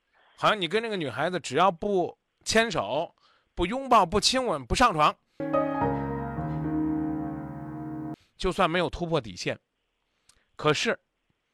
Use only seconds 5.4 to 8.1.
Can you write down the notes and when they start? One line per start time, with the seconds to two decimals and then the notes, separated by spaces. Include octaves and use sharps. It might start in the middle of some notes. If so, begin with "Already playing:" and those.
Already playing: D#3 C#4
5.53 C#4 D#5 D#6
5.74 G#5
5.81 C#2 A#4 A#5
6.08 A#3
6.36 D#2
6.64 D#3